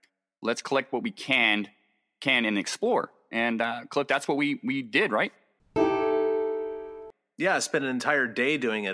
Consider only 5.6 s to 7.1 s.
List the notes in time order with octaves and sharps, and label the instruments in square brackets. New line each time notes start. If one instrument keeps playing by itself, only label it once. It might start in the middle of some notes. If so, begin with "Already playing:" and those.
[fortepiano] D#4 E4 G4 [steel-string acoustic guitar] A4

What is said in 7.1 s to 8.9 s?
Yeah, I spent an entire day doing it.